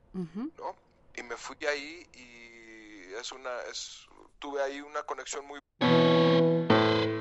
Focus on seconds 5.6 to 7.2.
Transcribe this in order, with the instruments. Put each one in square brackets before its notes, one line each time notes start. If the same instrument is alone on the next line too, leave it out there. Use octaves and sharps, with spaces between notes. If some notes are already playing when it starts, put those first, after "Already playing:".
[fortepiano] B2 [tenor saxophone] E3 [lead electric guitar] C4 C#5
[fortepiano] A2 [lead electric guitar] B4 C5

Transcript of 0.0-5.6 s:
¿no? Y me fui ahí y es una es tuve ahí una conexión muy